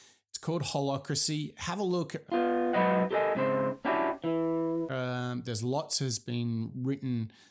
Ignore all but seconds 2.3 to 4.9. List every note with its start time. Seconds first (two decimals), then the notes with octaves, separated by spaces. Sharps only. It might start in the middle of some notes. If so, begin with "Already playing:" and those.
2.32 B3 F4
2.73 G#2 F3 F#3 B4 D#5 F#5
3.11 G4 A4 A#4 C#5 D#5 G#5
3.35 G#2 C#3 C4 C5
3.85 C#4 D4 E4 F#4 G4
4.24 E3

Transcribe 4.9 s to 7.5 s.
Um, there's lots has been written